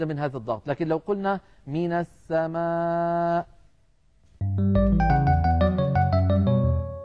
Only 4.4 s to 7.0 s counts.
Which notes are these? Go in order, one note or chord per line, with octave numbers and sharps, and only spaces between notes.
G2
G3
A1 D5
E3
G5
C#3 F#5
E2 F#5
E2 F#5
F#3 D5
C#3 C#5
F#2 F#5
F#2 E5
G3 D5
B2 C#5
E2